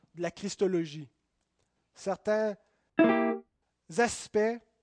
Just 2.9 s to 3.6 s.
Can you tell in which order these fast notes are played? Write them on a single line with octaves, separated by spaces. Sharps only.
E4 A#3 G4